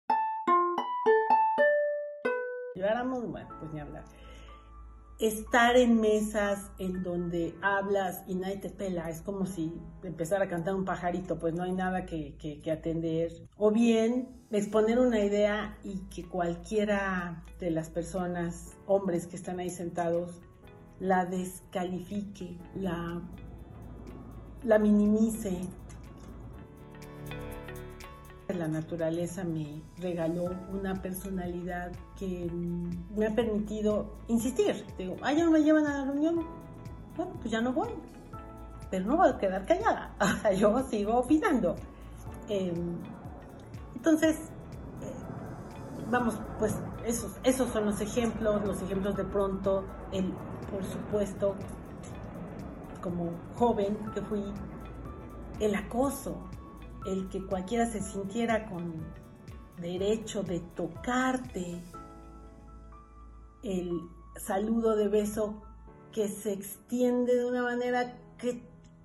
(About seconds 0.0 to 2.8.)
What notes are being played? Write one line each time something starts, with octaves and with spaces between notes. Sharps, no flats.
A5
F4
B5
A4
A5
D5
B4